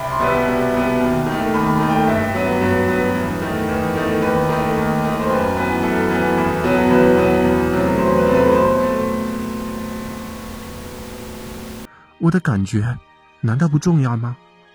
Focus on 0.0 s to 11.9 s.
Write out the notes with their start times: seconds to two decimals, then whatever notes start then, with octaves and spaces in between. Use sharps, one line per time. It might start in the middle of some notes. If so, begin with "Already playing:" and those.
Already playing: C2 B5
0.10 C6
0.19 B2 G3 B3
0.28 E6
0.46 C2
0.73 B2 G3 B3
1.00 D#2
1.26 D#3
1.32 A3
1.54 D#2 B5
1.80 D#3 A3
1.89 G5
2.07 G2 E5
2.34 F#3 B3
2.61 G2
2.88 F#3 B3
3.14 E2
3.42 D#3 A3
3.68 E2
3.96 D#3 A3
4.22 D#2 B4
4.49 D#3 A3
4.76 D#2
5.03 D#3 A3
5.20 C5
5.30 F#2 B4
5.57 E3 B3
5.83 F#2 A4
6.10 E3 B3
6.37 E2
6.64 B2 F#3 B3
6.90 E2 B4
7.17 B2 F#3 B3
7.45 E2
7.71 C3 F#3 A3
7.98 E2 C5
8.16 B4
8.25 C3 F#3 A3
8.34 B4
8.52 B2 C5
8.79 A3